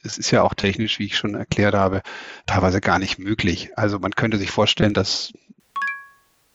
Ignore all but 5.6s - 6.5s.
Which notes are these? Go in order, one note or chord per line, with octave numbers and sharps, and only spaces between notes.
C#6
G#6
D7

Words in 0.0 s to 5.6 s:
es ist ja auch technisch, wie ich schon erklärt habe, teilweise gar nicht möglich. Also man könnte sich vorstellen, dass